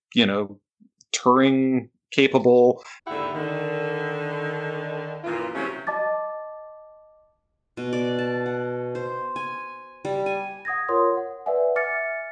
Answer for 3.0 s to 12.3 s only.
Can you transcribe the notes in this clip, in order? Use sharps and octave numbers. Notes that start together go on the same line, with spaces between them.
D#2 G#2 D3 E4 G4 F#5
D3 D#3
F#2 A#2 E3 F4
C3 E3 F#3 A3 C#4
D#5 A5 D6 A6
B2
D5
A5
F#5
C5
G#5
G3
G#5
F#5 D#6 G#6 A#6
F4 A#4 C#5 F#5 C6 D#6
F#5
B4 D5 E5 F#5 G#5
E5 G#5 D6 F6 A6 C#7